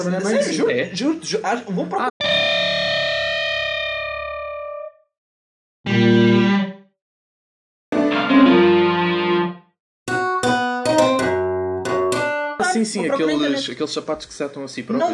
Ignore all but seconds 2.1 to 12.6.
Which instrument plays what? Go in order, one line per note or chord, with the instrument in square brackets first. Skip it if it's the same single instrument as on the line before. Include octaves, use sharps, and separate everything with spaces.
[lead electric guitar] D5 D#5
[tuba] A#2 [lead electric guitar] G3
[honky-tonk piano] A3 B3 D4
[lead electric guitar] C2 F5
[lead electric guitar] G#3 [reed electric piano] C4 C#4
[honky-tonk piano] G2 A#4 [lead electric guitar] F3 [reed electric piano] F4
[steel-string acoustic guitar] F#4
B3
D#4
C4
F#2
F#2
D4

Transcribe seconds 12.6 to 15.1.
Ah, sim, sim, aqueles, aqueles sapatos que se atam a si próprios.